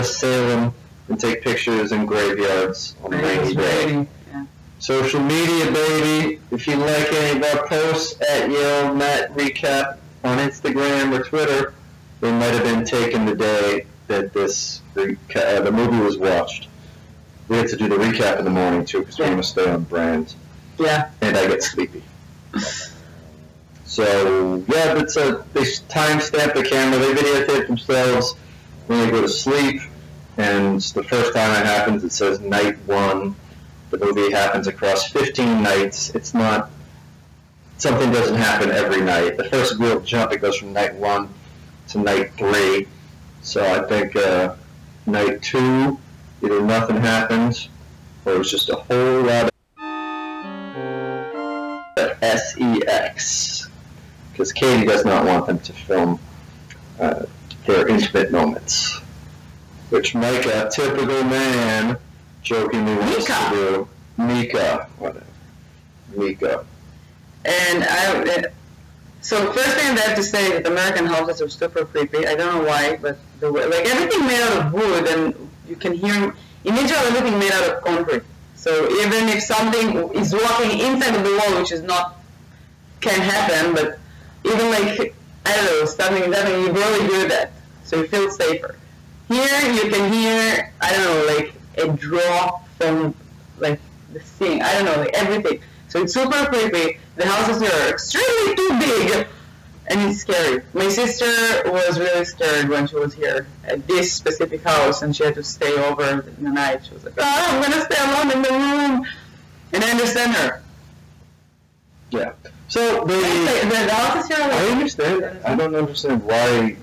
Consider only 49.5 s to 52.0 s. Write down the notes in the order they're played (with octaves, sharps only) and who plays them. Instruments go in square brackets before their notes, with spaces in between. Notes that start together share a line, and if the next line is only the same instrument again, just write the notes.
[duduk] D#4 [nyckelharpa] F#4 A5 [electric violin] D#6
[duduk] G3 [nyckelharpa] C#4
[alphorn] C3 [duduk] A#4 [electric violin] G5
[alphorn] D4 [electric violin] F5 [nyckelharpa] C6